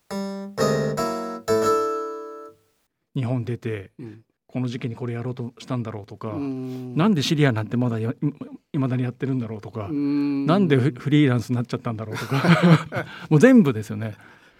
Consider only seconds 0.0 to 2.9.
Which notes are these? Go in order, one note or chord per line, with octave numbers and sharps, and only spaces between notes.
G3
D2 C3 G#3 A#4 D#5 D#6
F#3 A#3 E4
A2 E4 A4
D4 E4 A4